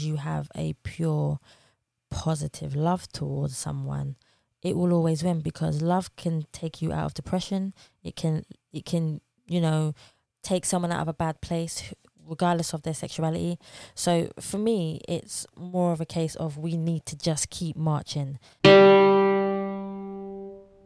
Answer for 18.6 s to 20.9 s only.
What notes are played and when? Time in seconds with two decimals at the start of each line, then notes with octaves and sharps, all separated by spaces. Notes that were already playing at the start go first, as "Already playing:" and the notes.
18.65 G3